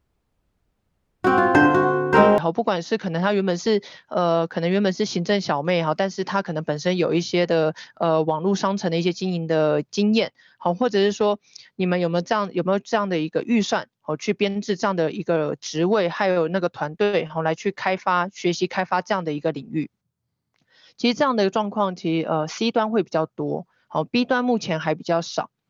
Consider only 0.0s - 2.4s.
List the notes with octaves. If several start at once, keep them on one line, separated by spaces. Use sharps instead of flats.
C4 F#4
F4
D3 C5
F#4
G#3 C4 A#4 C5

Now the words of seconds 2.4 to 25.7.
哈，不管是可能他原本是呃，可能原本是行政小妹哈，但是他可能本身有一些的呃网络商城的一些经营的经验，好，或者是说你们有没有这样有没有这样的一个预算，好去编制这样的一个职位，还有那个团队，好来去开发学习开发这样的一个领域。其实这样的状况，其实呃 C 端会比较多，好 B 端目前还比较少，